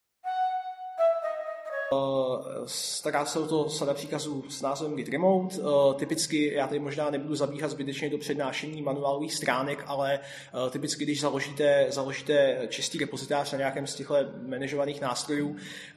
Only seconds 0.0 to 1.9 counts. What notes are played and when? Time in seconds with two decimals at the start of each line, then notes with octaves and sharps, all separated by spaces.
0.24 F#5
0.98 E5
1.22 D#5
1.46 D#5
1.65 D#5
1.71 C#5